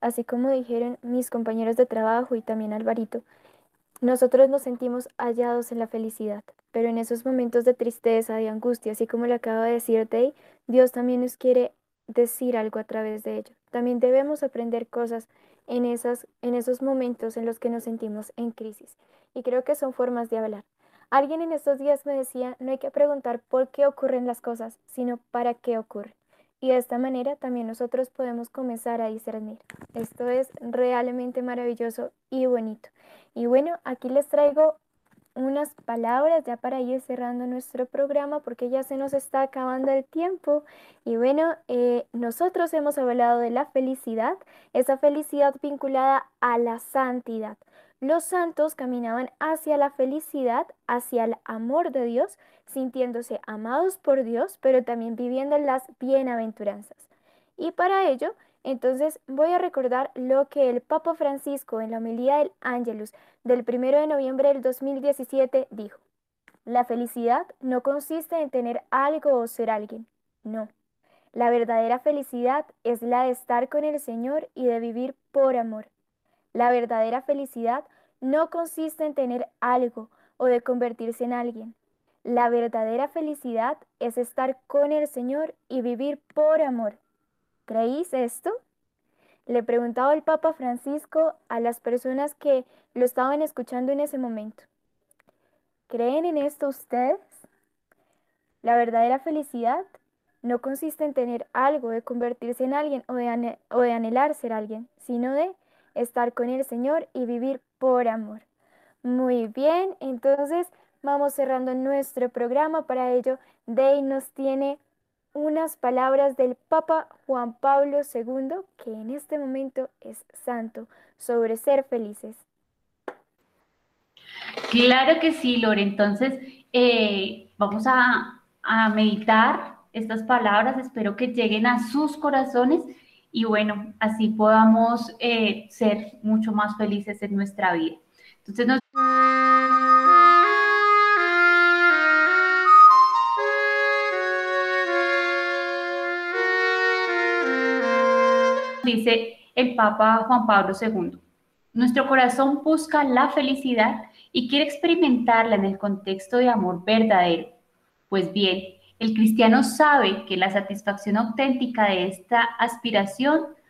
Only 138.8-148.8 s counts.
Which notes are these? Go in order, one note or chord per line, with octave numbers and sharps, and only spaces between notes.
C4 D#6
C4
F4
G#4 C#6
C#6
D#6
F4 F6
D#4
F#4
D#6
C6
A#5
G#4 C#5
F#4
F4
F#4 A#4
F4
C4
A#3 C5
C#5
C5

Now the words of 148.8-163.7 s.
dice el Papa Juan Pablo II, nuestro corazón busca la felicidad y quiere experimentarla en el contexto de amor verdadero. Pues bien, el cristiano sabe que la satisfacción auténtica de esta aspiración